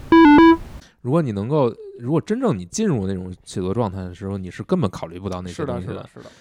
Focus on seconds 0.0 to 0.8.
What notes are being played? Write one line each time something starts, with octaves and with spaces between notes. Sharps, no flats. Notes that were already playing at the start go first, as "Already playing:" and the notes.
E4
D4
E4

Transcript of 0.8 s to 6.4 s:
如果你能够，如果真正你进入那种写作状态的时候，你是根本考虑不到那些东西是的，是的，